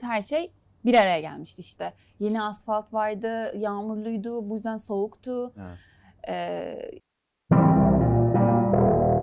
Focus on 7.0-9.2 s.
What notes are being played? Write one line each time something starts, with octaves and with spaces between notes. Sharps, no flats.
E3 G3 C4
C2 C3
A#2
A#2 G3
D#1